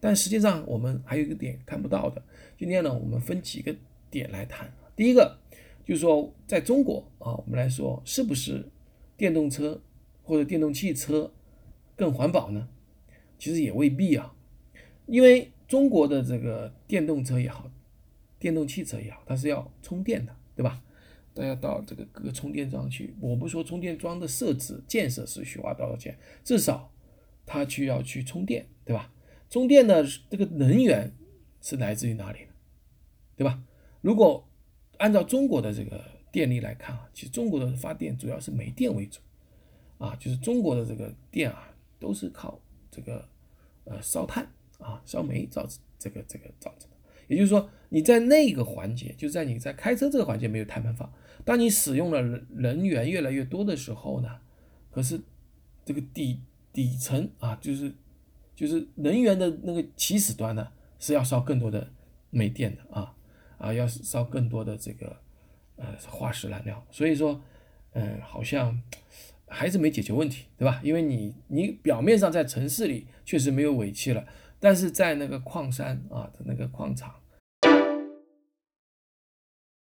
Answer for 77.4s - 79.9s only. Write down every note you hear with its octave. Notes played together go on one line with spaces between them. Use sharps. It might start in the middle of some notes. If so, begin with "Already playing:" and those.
D4 E4 G4 B4 D5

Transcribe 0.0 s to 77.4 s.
但实际上我们还有一个点看不到的。今天呢，我们分几个点来谈。第一个就是说，在中国啊，我们来说是不是电动车？或者电动汽车更环保呢？其实也未必啊，因为中国的这个电动车也好，电动汽车也好，它是要充电的，对吧？都要到这个各个充电桩去。我不说充电桩的设置建设是需花多少钱，至少它需要去充电，对吧？充电的这个能源是来自于哪里呢？对吧？如果按照中国的这个电力来看啊，其实中国的发电主要是煤电为主。啊，就是中国的这个电啊，都是靠这个呃烧炭啊、烧煤造这个这个造成的。也就是说，你在那个环节，就在你在开车这个环节没有碳排放。当你使用了能源越来越多的时候呢，可是这个底底层啊，就是就是能源的那个起始端呢，是要烧更多的煤电的啊啊，要烧更多的这个呃化石燃料。所以说，嗯，好像。还是没解决问题，对吧？因为你你表面上在城市里确实没有尾气了，但是在那个矿山啊的那个矿场，